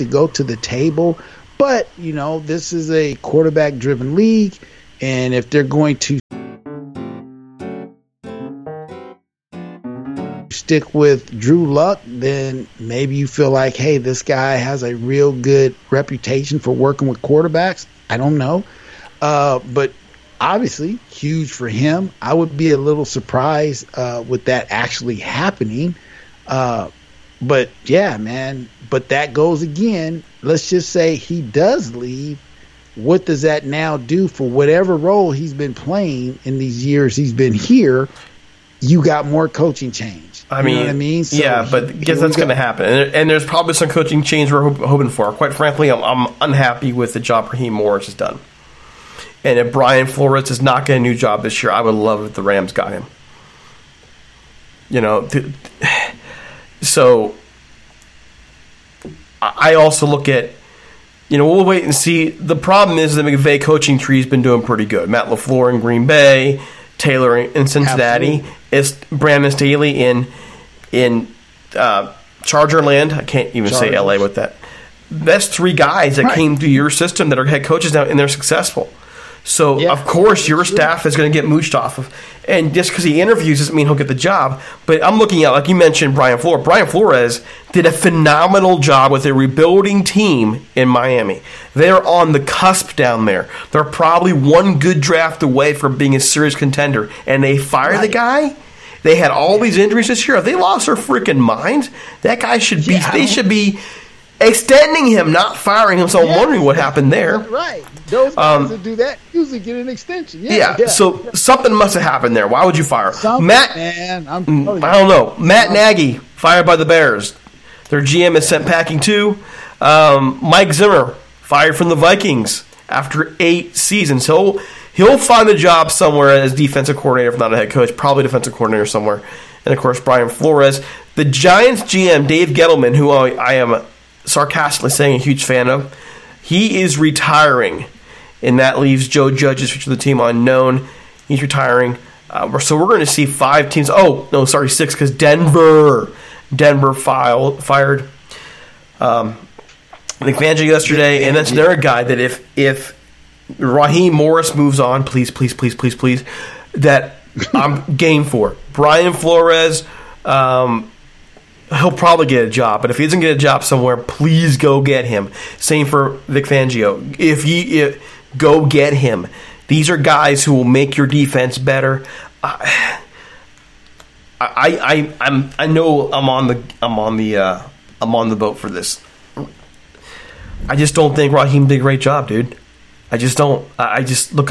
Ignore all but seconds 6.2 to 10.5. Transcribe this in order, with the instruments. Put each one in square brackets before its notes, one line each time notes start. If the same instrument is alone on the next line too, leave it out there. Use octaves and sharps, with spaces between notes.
[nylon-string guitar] A2 E3 A3 D4 F#4 [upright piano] C3
[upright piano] D3
C#3
[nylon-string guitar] A2 E3 G3 C4 F4 [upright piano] C3
[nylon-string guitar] C#3 F#3 A3 D4 F#4
[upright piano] C3 [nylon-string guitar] A3 C4 E4
[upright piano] C3
C#3
D#3
[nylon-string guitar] G3 C4 D#4 F#4 B4
F3 G#3 B3 D4 F4
[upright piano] B2
C3
C#3
[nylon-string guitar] A2 F#3 A#3 C#4 F#4 [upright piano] D3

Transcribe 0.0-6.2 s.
go to the table. But you know, this is a quarterback-driven league. And if they're going to